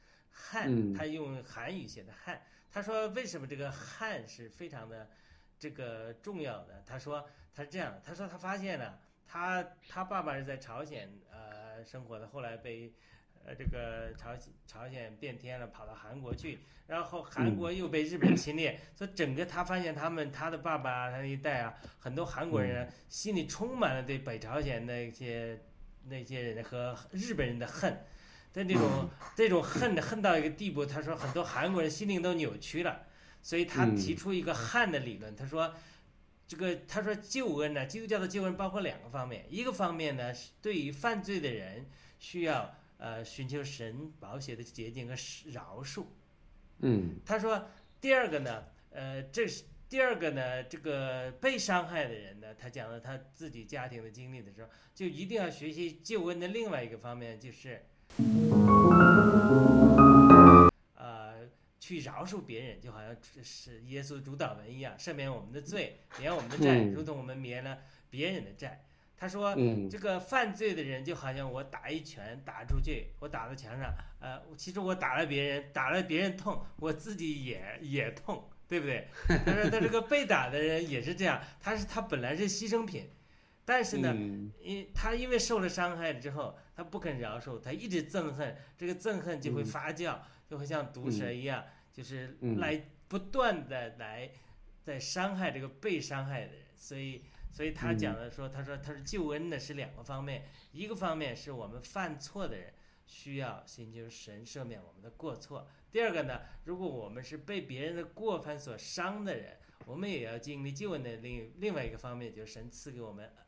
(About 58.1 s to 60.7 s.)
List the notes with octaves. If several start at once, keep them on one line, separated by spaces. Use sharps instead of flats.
A2
D#3
G#2
E2 C#6
F3
E6
A2 F6
G#3
G#3
C3
D2
D2
C#3 D#6
C#3
F2 D#6
D6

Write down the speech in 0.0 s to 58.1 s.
恨，他用韩语写的恨。他说为什么这个恨是非常的这个重要的？他说他是这样，他说他发现了，他他爸爸是在朝鲜呃生活的，后来被。呃，这个朝朝鲜变天了，跑到韩国去，然后韩国又被日本侵略，所以整个他发现他们他的爸爸他那一代啊，很多韩国人心里充满了对北朝鲜那些那些人和日本人的恨，在这种这种恨恨到一个地步，他说很多韩国人心灵都扭曲了，所以他提出一个汉的理论，他说。这个他说救恩呢，基督教的救恩包括两个方面，一个方面呢是对于犯罪的人需要。呃，寻求神保险的捷径和饶恕。嗯，他说，第二个呢，呃，这是第二个呢，这个被伤害的人呢，他讲了他自己家庭的经历的时候，就一定要学习救恩的另外一个方面，就是，